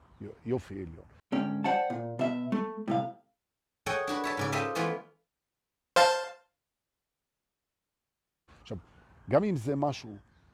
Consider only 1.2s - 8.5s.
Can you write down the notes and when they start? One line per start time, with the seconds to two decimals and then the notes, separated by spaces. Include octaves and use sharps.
1.32 D2 G#2 C#4 G5
1.64 C5 D5 F#5 G5 A5
1.90 A#2
2.19 B2 E5
2.52 A3
2.88 A2 C3 F5
3.86 G#4 A4 C#5 D#5 F#5 G5
4.07 D4 F#4 B4
4.24 C#5 E5 A5
4.37 G#2 C#3 D5
4.52 F4 G4 A4 C5 D#5 E5
4.75 E3 G#3 A3 B3 F4
5.96 C5 F5 A5